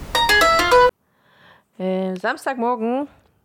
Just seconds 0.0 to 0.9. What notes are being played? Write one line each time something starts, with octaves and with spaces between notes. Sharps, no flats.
A#5
G#4
E5
F4
B4